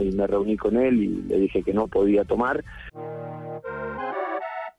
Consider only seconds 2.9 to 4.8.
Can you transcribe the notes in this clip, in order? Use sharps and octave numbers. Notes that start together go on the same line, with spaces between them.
A#2 D#3
D2 A#4 C5
C#3 C4 C5 G#5 C6 F#6
E4 F#4 G4 C#5 D5 F#5
E5 F#5 A5 A#5